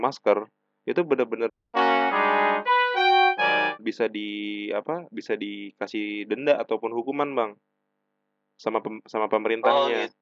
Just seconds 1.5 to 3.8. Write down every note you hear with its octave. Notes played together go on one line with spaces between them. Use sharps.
A#3 C#4 F#4
G3 G#3 D4 D#4 F#4 G#4
B4
F#4 G5
G#2 D#3 F#3 G3 D5 G#5